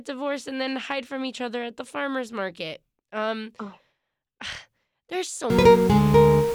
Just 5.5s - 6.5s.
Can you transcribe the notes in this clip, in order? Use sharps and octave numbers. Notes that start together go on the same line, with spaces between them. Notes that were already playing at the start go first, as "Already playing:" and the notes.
Already playing: B2 F#3 A#3
B4
A#4
D2 D3 G#3 G#4
A#4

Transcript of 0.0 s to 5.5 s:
divorced and then hide from each other at the farmers market? Um Oh. there's so